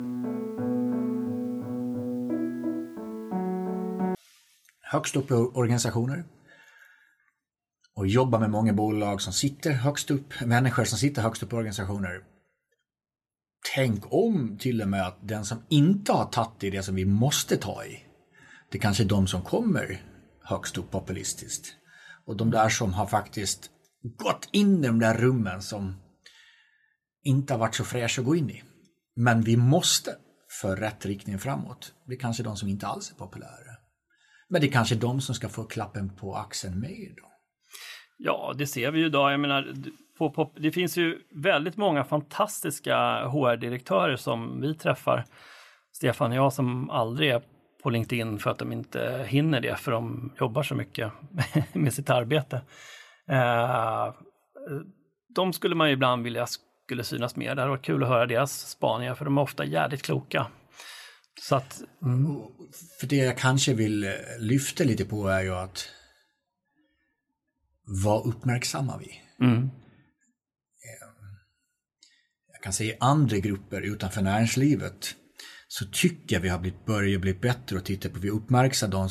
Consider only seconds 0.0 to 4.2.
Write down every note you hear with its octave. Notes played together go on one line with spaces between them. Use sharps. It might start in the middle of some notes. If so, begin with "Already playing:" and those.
Already playing: B2
A3
B2
A3
B2
B2
B2
E4
E4
A3
F#3
A3
F#3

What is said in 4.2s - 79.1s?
högst upp i organisationer, och jobbar med många bolag som sitter högst upp, människor som sitter högst upp i organisationer. Tänk om till och med att den som inte har tagit i det som vi måste ta i, det kanske är de som kommer högst upp populistiskt. Och de där som har faktiskt gått in i de där rummen som inte har varit så fräscha att gå in i. Men vi måste för rätt riktning framåt. Det är kanske de som inte alls är populära. Men det är kanske de som ska få klappen på axeln med då. Ja, det ser vi ju idag. Jag menar, på, på, det finns ju väldigt många fantastiska HR-direktörer som vi träffar. Stefan och jag som aldrig är på LinkedIn för att de inte hinner det, för de jobbar så mycket med sitt arbete. Eh, de skulle man ju ibland vilja skulle synas mer. Det hade varit kul att höra deras spaningar, för de är ofta jävligt kloka. Så att, mm. För det jag kanske vill eh, lyfta lite på är ju att vad uppmärksammar vi? Mm. Ehm, jag kan säga i andra grupper utanför näringslivet så tycker jag vi har blivit, börjat bli bättre och titta på, vi uppmärksammar de